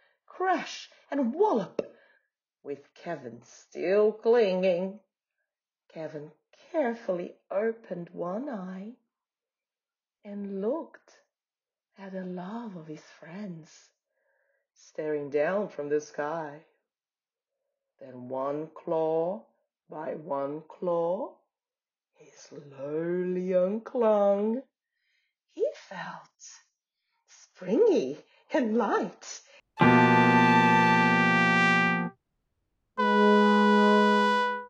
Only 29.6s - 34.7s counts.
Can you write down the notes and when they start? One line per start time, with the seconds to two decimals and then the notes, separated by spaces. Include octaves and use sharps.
29.81 B2 F3 A#3 B3 G4 A5
32.99 G#3 B4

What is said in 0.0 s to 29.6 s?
crash and wallop, with Kevin still clinging. Kevin carefully opened one eye and looked at the love of his friends staring down from the sky. Then one claw by one claw he slowly unclung. He felt springy and light